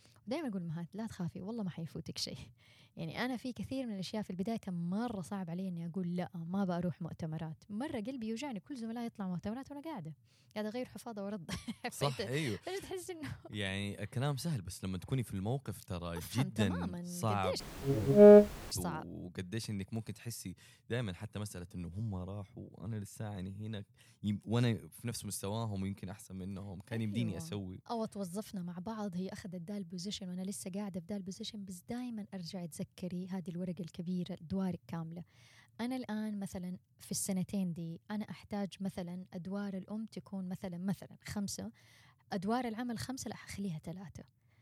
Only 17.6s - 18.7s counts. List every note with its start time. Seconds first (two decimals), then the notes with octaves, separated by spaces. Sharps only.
17.84 C#3
17.91 A2
17.99 G2
18.06 C#3
18.13 G#3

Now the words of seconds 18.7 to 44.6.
صعب. وقديش إنك ممكن تحسي دائما حتى مسألة إنه هم راحوا وأنا لساني هنا يم- وأنا في نفس مستواهم ويمكن أحسن منهم. كان يمديني أيوة. أسوي. أو توظفنا مع بعض. هي أخذت دا ال position وأنا لسه قاعدة في دا ال position بس دائما أرجع تذكري هذه الورقة الكبيرة أدوارك كاملة. أنا الآن مثلا في السنتين دي أنا أحتاج مثلا أدوار الأم تكون مثلا مثلا خمسة. أدوار العمل خمسة لا أخليها ثلاثة.